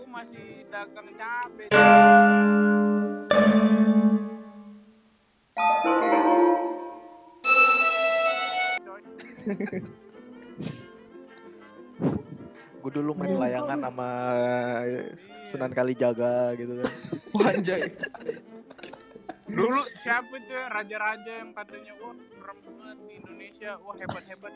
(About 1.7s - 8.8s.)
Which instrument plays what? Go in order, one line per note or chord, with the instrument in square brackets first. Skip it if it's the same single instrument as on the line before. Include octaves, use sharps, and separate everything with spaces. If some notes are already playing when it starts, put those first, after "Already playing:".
[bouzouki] G#3 D4 F5
[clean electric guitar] G#3 A3 D5
[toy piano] F5 A5 D#6
D#5
D4 E4 A#4 C5 G#5 C6
E4 G4 F5
D#4 A4 C#5 G#5 A#5
F4
[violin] E6
E5
F#5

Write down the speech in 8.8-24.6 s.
coy. gue dulu main Iya. layangan sama Iya. Sunan Kalijaga gitu kan. Anjay. Dulu siapa tuh ya, raja-raja yang katanya wah keren banget di Indonesia, wah hebat-hebat